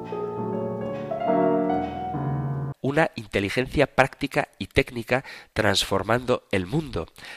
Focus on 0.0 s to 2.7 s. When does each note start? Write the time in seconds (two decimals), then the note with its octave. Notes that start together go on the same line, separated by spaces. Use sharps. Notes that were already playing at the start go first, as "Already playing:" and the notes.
Already playing: A#1 A4
0.12 G#4
0.23 A4
0.37 A#2 F#3 A3
0.53 C#5
0.81 D2 C#5
1.11 E5
1.20 F5
1.25 D3 F#3 A#3 C#4 E5
1.40 F5
1.69 E1 F#5
2.13 D#2 C#3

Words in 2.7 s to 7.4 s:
una inteligencia práctica y técnica transformando el mundo.